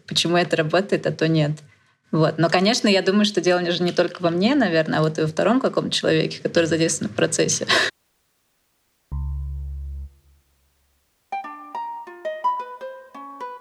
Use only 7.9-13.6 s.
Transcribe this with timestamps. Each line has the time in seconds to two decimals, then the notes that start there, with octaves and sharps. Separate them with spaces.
9.12 C#2
11.32 G5
11.44 D4
11.75 A#5
12.07 F4
12.25 D#5
12.44 B5
12.59 B4
12.81 C5
13.14 C#4
13.40 B4